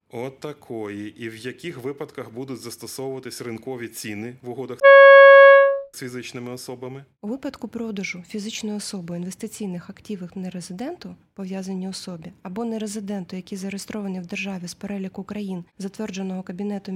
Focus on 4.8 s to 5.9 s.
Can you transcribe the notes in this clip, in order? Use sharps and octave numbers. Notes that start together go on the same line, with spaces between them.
C#5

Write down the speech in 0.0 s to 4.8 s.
От такої. І в яких випадках будуть застосовуватись ринкові ціни в угодах